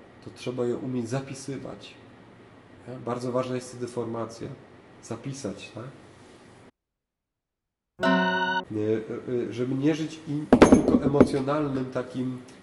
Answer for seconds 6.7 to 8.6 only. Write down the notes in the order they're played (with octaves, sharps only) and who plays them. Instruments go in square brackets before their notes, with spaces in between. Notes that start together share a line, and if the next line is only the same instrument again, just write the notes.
[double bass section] F#3 [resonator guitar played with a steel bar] C4 E5 [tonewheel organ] A#5 F#6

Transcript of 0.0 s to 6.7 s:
to trzeba ją umieć zapisywać. Ja? Bardzo ważna jest deformacja. Zapisać, tak?